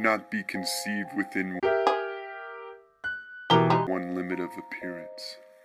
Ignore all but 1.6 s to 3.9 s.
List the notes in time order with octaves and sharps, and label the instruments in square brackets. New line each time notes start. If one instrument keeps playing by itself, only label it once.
[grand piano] G4 A#4 E5
[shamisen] G#4
[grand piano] F#6
[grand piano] B2 E3 G7 [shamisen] G4 A#4
[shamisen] G3 G#3 D#4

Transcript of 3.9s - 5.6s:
one limit of appearance.